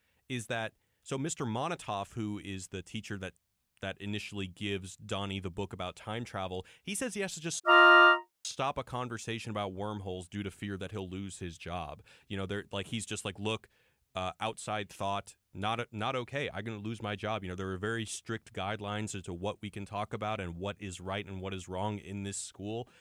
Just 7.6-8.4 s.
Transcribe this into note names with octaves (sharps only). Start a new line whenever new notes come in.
F4 D#5 A#5 D6 F6